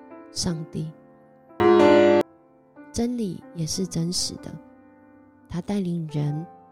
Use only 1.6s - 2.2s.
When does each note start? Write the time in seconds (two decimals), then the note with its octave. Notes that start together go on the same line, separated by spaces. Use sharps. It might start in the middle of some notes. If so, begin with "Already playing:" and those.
Already playing: G#2 F4
1.79 D4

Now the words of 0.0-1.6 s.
上帝。